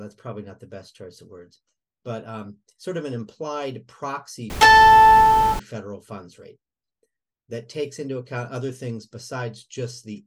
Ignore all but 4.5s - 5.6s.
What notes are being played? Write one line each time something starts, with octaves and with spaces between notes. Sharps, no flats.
A4 A5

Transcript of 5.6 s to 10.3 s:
federal funds rate that takes into account other things besides just the